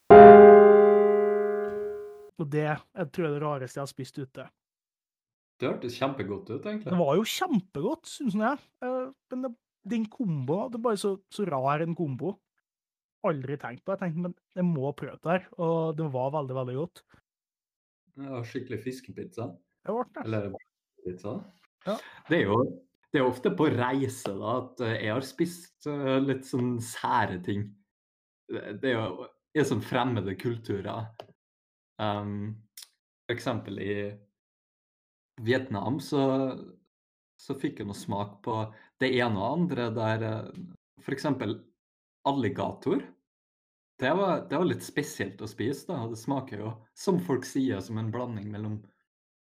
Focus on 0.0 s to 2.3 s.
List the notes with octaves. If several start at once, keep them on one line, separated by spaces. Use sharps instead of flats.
G#3 G4 F5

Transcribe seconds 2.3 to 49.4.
Og det jeg tror jeg er det rareste jeg har spist ute. Det hørtes kjempegodt ut, egentlig. Det var jo kjempegodt, syns jeg. Eh, Men det, den komboen Det er bare så, så rar en kombo. Aldri tenkt på det. Jeg tenkte, men jeg må prøve det her. Og det var veldig, veldig godt. Det var skikkelig fiskepizza. Det ble det. Eller pizza. Ja. Det er jo det er ofte på reise da, at eh, jeg har spist eh, litt sånn sære ting. Det er jo er sånn fremmede kulturer. Um, for eksempel i Vietnam så, så fikk jeg noe smak på det ene og andre der eh, for eksempel alligator. Det var, det var litt spesielt å spise. da. Det smaker jo, som folk sier, som en blanding mellom